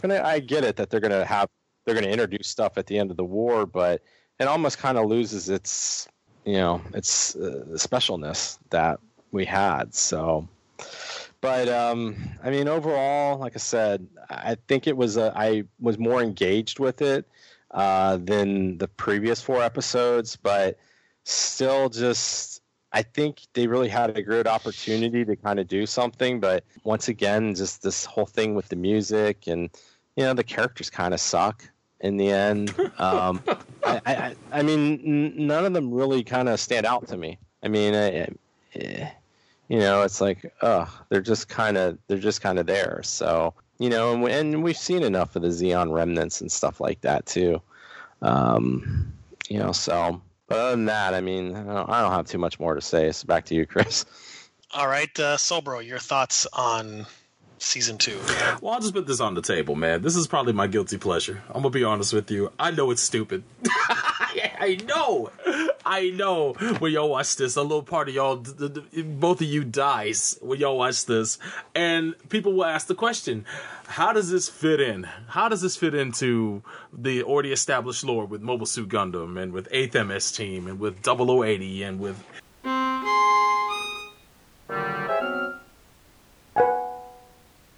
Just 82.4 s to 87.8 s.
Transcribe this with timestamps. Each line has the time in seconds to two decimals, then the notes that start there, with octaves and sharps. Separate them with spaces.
82.65 C4
83.04 G#4 C6
83.70 D#6
84.69 F#2 A#2 D3 D#3 F#3 G3
85.08 G4 G#4 C5 C#5 E5
85.20 G#2 F#3 B3 C4 F6
86.56 B4 F#5 G#5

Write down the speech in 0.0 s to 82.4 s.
And I, I get it that they're gonna have they're gonna introduce stuff at the end of the war but it almost kind of loses its you know its uh, specialness that we had so. But um I mean overall like I said I think it was a, I was more engaged with it uh, than the previous four episodes but still just I think they really had a great opportunity to kind of do something, but once again, just this whole thing with the music and you know the characters kind of suck in the end. Um, I, I, I mean, n- none of them really kind of stand out to me. I mean, eh, eh, you know, it's like, oh, they're just kind of they're just kind of there. So you know, and, we, and we've seen enough of the Zeon remnants and stuff like that too. Um, you know, so. But other than that, I mean, I don't, I don't have too much more to say. So back to you, Chris. All right, uh, Sobro, your thoughts on season two? Well, I'll just put this on the table, man. This is probably my guilty pleasure. I'm gonna be honest with you. I know it's stupid. I know. I know when y'all watch this, a little part of y'all, th- th- th- both of you dies when y'all watch this, and people will ask the question: How does this fit in? How does this fit into the already established lore with Mobile Suit Gundam and with Eighth MS Team and with 0080 and with